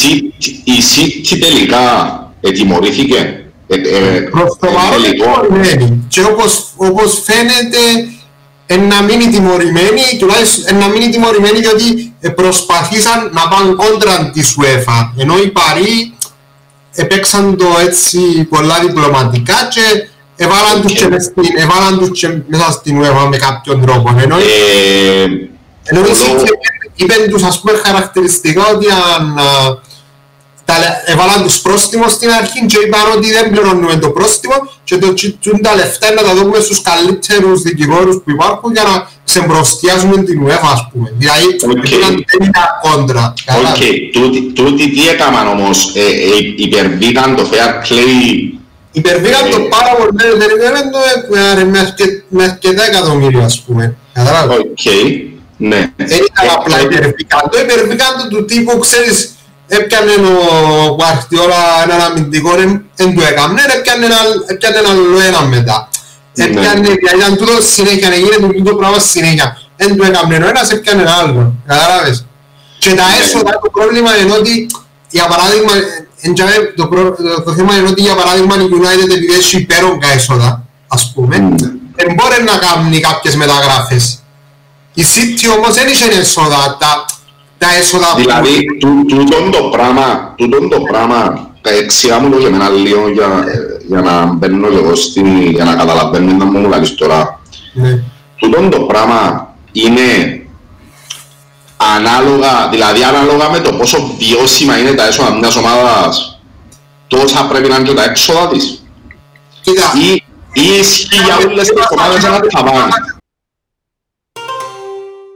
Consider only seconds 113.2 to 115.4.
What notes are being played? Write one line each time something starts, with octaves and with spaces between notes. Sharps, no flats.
A#4
C5
G4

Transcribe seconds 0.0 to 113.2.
Η City τελικά ετιμωρήθηκε Προς το παρόν ετιμωρημένη και όπως φαίνεται να μείνει τιμωρημένοι, τουλάχιστον να μείνει τιμωρημένοι διότι προσπαθήσαν να πάνε κόντρα της UEFA. Ενώ οι Παρί επέξαν το έτσι πολλά διπλωματικά και έβαλαν τους και, στην, έβαλαν τους και μέσα στην UEFA με κάποιον τρόπο. Ενώ, ε, ενώ οι είπαν τους ας πούμε χαρακτηριστικά ότι αν έβαλαν τους πρόστιμο στην αρχή και είπαν ότι δεν πληρώνουμε το πρόστιμο και τούτζιν τα λεφτά να τα δούμε στους καλύτερους δικηγόρους που υπάρχουν για να ξεμπροστιάζουμε την UEFA ας πούμε. Δηλαδή okay. δεν είναι κόντρα. Οκ, τούτοι τι έκαναν όμως, ε, ε, υπερβήκαν το fair play Υπερβήκαν το πάρα πολύ, δεν είναι με αρκετά εκατομμύρια ας πούμε. Καταλάβεις. Οκ, ναι. Δεν ήταν απλά υπερβήκαν το, υπερβήκαν το του τύπου, ξέρεις, έπιανε ο Γκουαρτιόλα έναν αμυντικό, δεν το έκαμε, έπιανε ένα άλλο ένα μετά. Ναι. Έπιανε, ήταν τούτο συνέχεια, να γίνεται τούτο πράγμα συνέχεια. Δεν το έκαμε ο ένας, έπιανε ένα άλλο, κατάλαβες. Και τα ναι. έσοδα, το πρόβλημα είναι ότι, για παράδειγμα, το, το θέμα είναι ότι για παράδειγμα η United επειδή έχει υπέρογκα έσοδα, ας πούμε, δεν ναι. μπορεί να κάνει κάποιες μεταγράφες. Η City όμως δεν είχε έσοδα, τα, τα έσοδα Δηλαδή, τούτο το πράγμα, τούτο το πράγμα, εξηγά μου το και εμένα λίγο για, για να μπαίνω και εγώ στην, για να καταλαβαίνω να μου λάβεις τώρα. Ναι. Τούτο το πράγμα είναι ανάλογα, δηλαδή ανάλογα με το πόσο βιώσιμα είναι τα έσοδα μιας ομάδας, τόσα πρέπει να είναι και τα έξοδα της. Κοίτα. Ή, ή ισχύει για όλες τις ομάδες ένα ταβάνι.